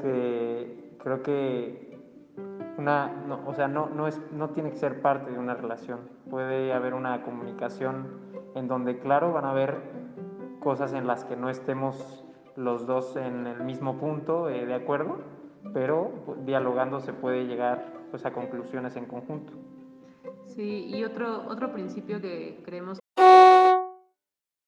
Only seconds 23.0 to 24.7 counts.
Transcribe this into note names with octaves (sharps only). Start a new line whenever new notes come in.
F#4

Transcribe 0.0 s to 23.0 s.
que creo que una, no, o sea, no, no, es, no tiene que ser parte de una relación. Puede haber una comunicación en donde, claro, van a haber cosas en las que no estemos los dos en el mismo punto eh, de acuerdo, pero dialogando se puede llegar pues, a conclusiones en conjunto. Sí, y otro, otro principio que creemos